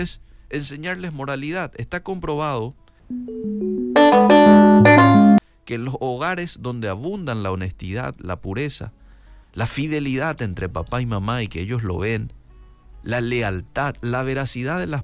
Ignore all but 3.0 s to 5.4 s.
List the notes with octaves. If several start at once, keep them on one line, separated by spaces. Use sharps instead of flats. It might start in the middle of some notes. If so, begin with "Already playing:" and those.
B3
A4
G#3
F#4
B3
D4 A4
G#3 B3
D4 F#4
G#3
F#4
A2
D4
C#4 F4
G#3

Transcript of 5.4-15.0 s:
que en los hogares donde abundan la honestidad, la pureza, la fidelidad entre papá y mamá y que ellos lo ven, la lealtad, la veracidad de las